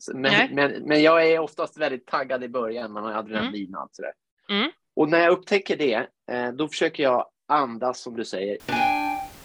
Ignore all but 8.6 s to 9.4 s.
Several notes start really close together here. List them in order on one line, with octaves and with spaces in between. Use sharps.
D4 G#5 G5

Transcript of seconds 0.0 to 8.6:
Men, men, men jag är oftast väldigt taggad i början, man har adrenalin och allt sådär. Mm. Och när jag upptäcker det, eh, då försöker jag andas som du säger.